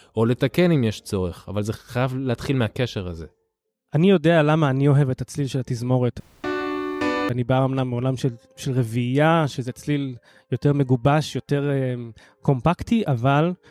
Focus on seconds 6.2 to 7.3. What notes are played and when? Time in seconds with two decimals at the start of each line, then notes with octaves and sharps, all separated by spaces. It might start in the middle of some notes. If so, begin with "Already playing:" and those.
6.44 D4 F#4
7.01 B3 D4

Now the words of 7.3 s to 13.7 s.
אני בא אמנם מעולם של, של רביעייה, שזה צליל יותר מגובש, יותר um, קומפקטי, אבל